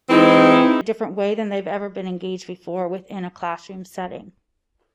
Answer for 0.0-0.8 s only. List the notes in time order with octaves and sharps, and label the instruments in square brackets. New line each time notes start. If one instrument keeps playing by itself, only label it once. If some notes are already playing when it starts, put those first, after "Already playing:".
[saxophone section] E3 G#3 C4 D#4 E4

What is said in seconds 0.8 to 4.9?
different way than they've ever been engaged before within a classroom setting.